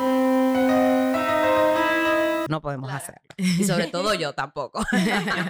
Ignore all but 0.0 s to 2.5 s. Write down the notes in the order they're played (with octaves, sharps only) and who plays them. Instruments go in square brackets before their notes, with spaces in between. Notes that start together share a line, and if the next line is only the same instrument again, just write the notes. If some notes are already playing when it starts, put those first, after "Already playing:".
Already playing: [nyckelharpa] C4 [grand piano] B5
[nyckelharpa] C4 [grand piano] F#5
[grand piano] D#5
[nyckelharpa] D#4 [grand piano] E5
[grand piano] D#5
C5
D#5
[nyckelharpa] E4 [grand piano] D#5
[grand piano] D#5